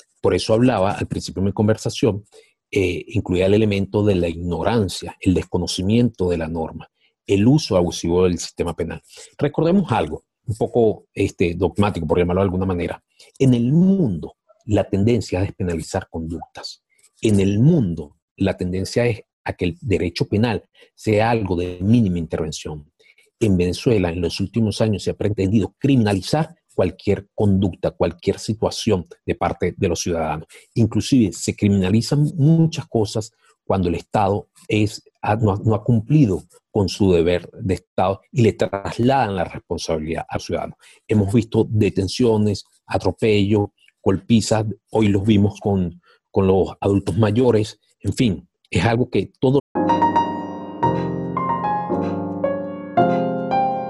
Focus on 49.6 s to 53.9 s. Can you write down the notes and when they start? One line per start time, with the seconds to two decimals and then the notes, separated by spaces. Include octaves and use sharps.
49.75 G2 F3 C4 D#4 G#5
49.89 A#5
50.02 A#5
50.16 A#5
50.82 F2 C3 D#3 A#5
51.37 C6
51.49 A#5
51.64 G#5
51.89 G2 F3 A#3 C#4
52.44 C#5
52.97 C3 F3 G#3 C4 F5
53.51 G5